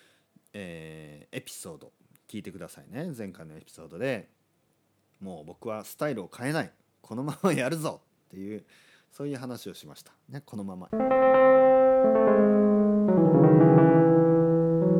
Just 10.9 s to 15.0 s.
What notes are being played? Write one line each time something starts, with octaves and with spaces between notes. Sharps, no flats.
A3
C4
C4
C4
C4
A3
A3
G#3
F#3
E3
D#3
C#3
D#3
E3
E3
F#3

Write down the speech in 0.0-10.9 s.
えー、エピソード。聞いてくださいね。前回のエピソードで。もう僕はスタイルを変えない。このままやるぞ。っていうそういう話をしました、ね、このまま。